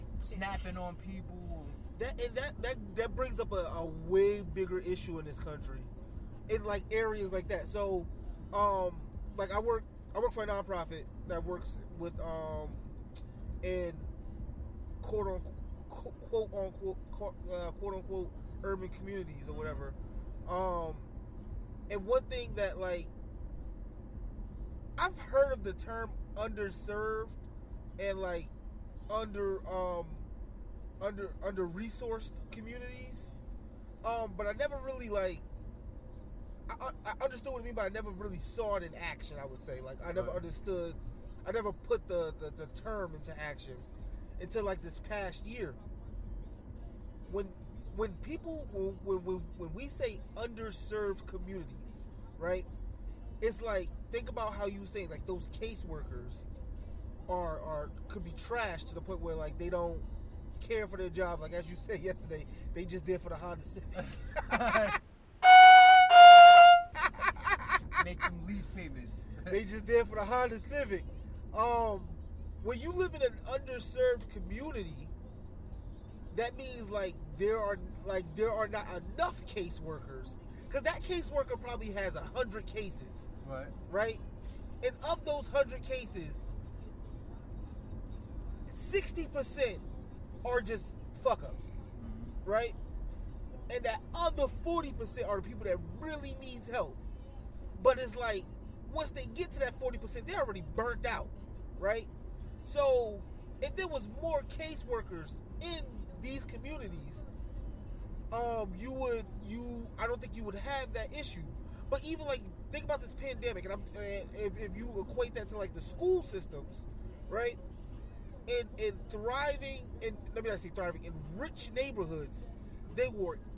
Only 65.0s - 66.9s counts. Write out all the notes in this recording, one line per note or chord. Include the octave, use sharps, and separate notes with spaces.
F#5
F5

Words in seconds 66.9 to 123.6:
Make them lease payments. they just there for the Honda Civic. Um, when you live in an underserved community, that means like there are like there are not enough caseworkers because that caseworker probably has a hundred cases, right. right? And of those hundred cases, sixty percent are just fuck ups, right? And that other forty percent are the people that really needs help. But it's like once they get to that forty percent, they're already burnt out, right? So if there was more caseworkers in these communities, um, you would you I don't think you would have that issue. But even like think about this pandemic, and I'm and if, if you equate that to like the school systems, right? In in thriving in let me not say thriving in rich neighborhoods, they were